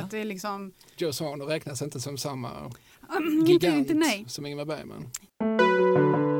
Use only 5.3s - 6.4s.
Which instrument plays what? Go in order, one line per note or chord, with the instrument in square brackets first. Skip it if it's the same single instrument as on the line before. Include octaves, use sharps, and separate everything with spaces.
[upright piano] A3
[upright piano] F#3 [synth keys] B4
[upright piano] F#3
D3
D3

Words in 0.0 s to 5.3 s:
att det är liksom, Joe Sarno räknas inte som samma mm, inte, gigant inte nej, som Ingmar Bergman.